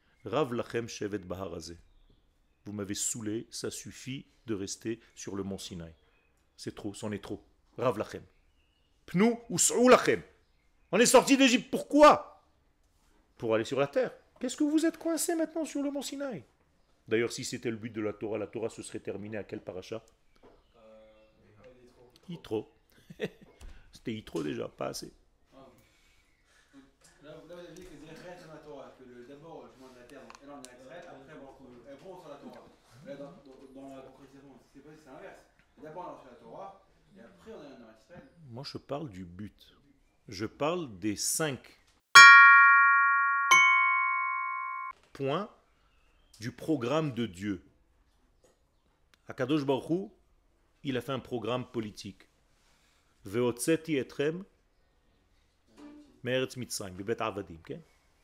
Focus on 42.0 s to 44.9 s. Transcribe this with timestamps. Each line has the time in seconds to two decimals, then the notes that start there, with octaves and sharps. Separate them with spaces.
42.15 C#6 F6 G6 G#6 A#6 D7
43.51 C6 C#7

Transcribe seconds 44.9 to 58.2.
points du programme de Dieu. Akadosh Baruch Hu, il a fait un programme politique. Veotzeti etrem me'eretz Mitzrayim, bebet avadim, כן?